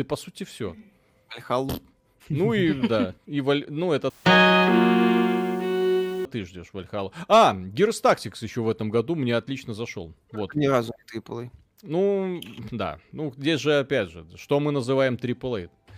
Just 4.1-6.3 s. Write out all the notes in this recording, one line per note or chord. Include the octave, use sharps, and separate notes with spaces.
F#3 D#5 G#5
A#3 F4
F#4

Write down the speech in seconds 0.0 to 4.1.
и по сути все. Вальхалу. Ну и да, и Валь... ну это